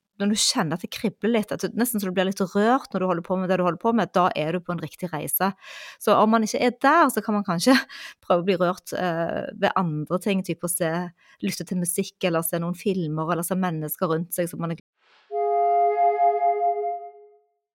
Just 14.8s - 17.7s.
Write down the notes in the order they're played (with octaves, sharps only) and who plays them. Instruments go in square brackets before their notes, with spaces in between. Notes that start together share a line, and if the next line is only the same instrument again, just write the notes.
[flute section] G#4 F5